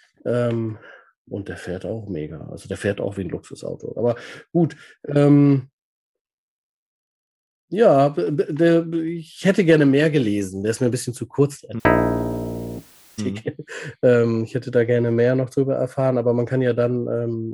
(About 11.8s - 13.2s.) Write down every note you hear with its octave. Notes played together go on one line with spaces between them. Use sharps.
A#1 D#4 E4